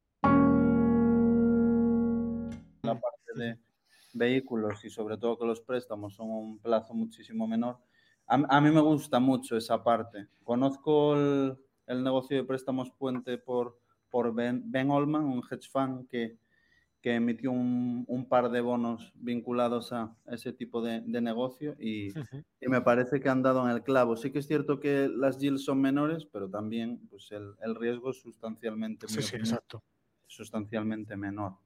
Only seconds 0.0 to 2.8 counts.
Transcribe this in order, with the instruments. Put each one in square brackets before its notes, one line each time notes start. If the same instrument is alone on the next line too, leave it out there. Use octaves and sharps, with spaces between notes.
[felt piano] E1 C#4 C#6 [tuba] A#3